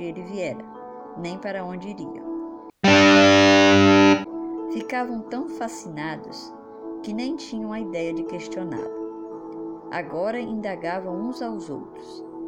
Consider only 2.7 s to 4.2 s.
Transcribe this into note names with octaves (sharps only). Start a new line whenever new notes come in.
G3 D4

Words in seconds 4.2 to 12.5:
Ficavam tão fascinados que nem tinham a ideia de questioná-lo. Agora indagavam uns aos outros: